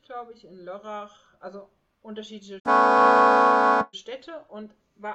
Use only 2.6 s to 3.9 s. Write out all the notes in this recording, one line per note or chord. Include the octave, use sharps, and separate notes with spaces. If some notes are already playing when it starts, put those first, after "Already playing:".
A3 B3 C#4 B4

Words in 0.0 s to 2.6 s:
glaube ich, in Lörrach, also unterschiedliche